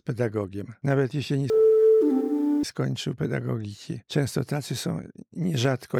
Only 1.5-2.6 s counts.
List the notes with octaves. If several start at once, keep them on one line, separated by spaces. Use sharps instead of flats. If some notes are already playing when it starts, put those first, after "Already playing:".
Already playing: A4
D4
C4
D4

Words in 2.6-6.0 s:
skończył pedagogiki. Często tacy są nierzadko